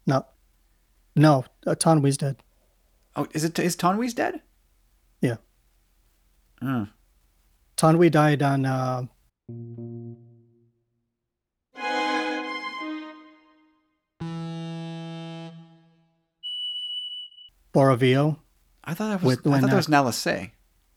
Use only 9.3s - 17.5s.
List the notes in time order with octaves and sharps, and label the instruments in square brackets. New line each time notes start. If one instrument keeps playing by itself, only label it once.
[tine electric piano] A#2
A#2
[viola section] C4 D#4 B4 F#5 G#5 C6
C6
D#4
[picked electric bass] E3
[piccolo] F#7